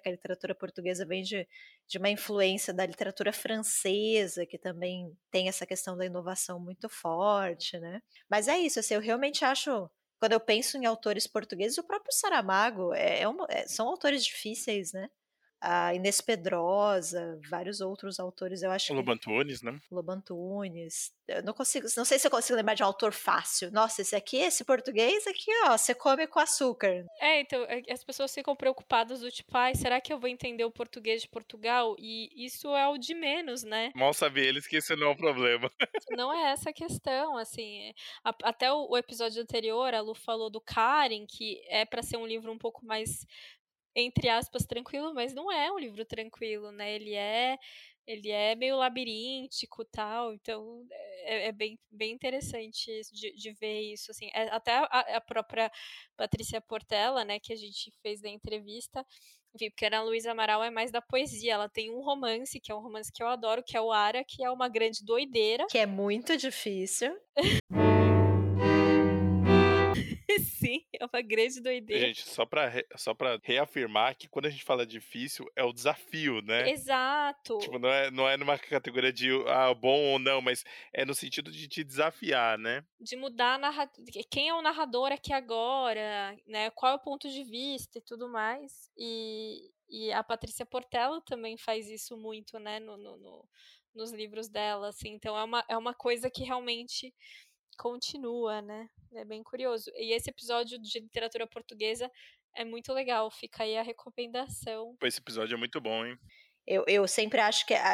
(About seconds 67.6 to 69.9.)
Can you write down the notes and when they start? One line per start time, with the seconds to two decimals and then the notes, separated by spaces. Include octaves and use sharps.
67.73 G2 D#3 F#3 A3
68.59 D#3 G3 D#4 G4 B4
69.02 F#2
69.44 F#3 B3 E4 G4